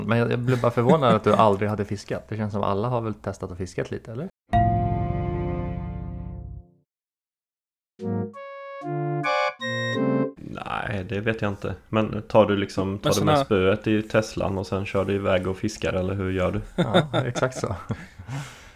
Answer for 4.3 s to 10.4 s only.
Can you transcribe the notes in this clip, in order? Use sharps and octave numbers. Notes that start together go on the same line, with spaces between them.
G1 C2 F2 A2 D3 F3 F5
G#2 F#3 A#3
C#5
D3 F4
C5 D5 F#5 G#5 C#6 D6
A#2 C5 A#6
C#3 G3 A3 C4 C5